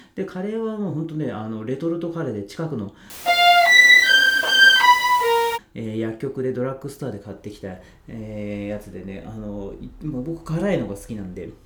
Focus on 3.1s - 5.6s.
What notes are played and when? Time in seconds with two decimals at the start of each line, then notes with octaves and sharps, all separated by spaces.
3.26 F5
3.67 B6
4.08 G6
4.46 G6
4.82 B5
5.21 A#4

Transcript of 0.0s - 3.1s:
で、カレーはもう本当ね、あの、レトルトカレーで近くの、